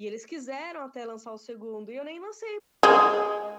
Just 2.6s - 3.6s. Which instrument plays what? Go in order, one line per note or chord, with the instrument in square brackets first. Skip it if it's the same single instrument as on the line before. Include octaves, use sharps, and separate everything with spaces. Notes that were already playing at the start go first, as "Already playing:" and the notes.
[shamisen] G#3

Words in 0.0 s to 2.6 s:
eles quiseram até lançar o segundo. E eu nem lancei,